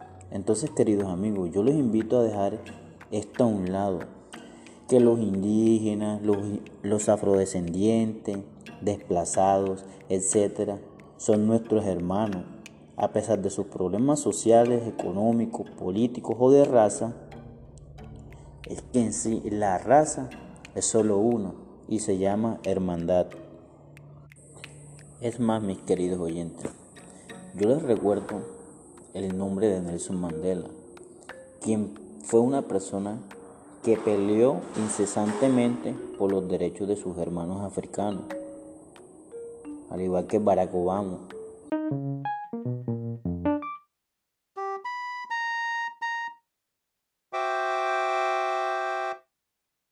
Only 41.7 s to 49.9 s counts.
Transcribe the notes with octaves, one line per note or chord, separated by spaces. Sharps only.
D#4
C#3
G#5
A#3
B2
A#2
F2
D4
D6
G4
B5
A#5
A#5
F#4 C5 E5 G5 D6